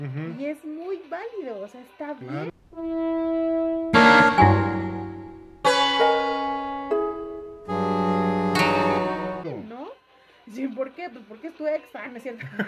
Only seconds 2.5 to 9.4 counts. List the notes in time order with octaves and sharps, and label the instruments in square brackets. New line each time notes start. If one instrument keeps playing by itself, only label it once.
[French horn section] E4
[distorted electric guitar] D#3 A#3 [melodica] D4 A#4 C#5
[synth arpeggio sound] G2 F#3 [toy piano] E4 F#4 G#5
[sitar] C#4 B4
[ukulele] A#4 D#5 G#5
E4 G#4
[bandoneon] G2 G#4 [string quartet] F#3
[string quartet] E3 D#4 [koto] F#3 F#4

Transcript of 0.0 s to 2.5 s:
Y es muy válido, o sea, está Claro.